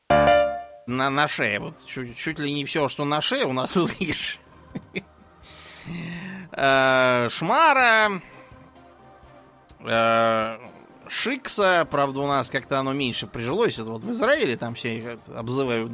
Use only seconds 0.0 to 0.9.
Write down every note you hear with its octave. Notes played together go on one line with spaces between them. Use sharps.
D2 D5 F5
D5 F5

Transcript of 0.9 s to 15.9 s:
на, на шее. Вот чуть, чуть ли не все, что на шее у нас слышишь. Э, шмара, Э, Шикса, правда, у нас как-то оно меньше прижилось. Это вот в Израиле там все обзывают